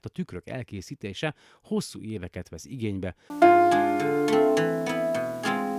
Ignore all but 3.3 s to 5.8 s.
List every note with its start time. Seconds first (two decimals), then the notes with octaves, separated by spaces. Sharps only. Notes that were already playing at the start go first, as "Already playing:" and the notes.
Already playing: F3 D4
3.42 G#2 F4
3.71 G#3 D4 G#4
4.00 D3
4.28 A3 C4
4.57 E3
4.86 B3 E4
5.14 B2
5.43 G#3 C4 F4 G#4